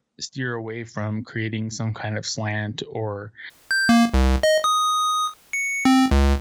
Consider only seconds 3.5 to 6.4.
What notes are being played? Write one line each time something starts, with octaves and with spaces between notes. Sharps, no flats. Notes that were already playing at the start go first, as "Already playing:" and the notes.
G6
A#3
C2
D#5
D#6
C#7
C4
C#2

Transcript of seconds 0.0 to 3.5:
steer away from creating some kind of slant or